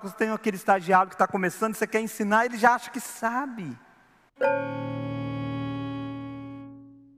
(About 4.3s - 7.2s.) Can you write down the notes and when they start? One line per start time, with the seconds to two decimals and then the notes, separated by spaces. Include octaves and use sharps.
4.41 A#1 D#2 C#4 C5 C#5 A5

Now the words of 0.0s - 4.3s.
quando você tem aquele estagiário que está começando, você quer ensinar, ele já acha que sabe.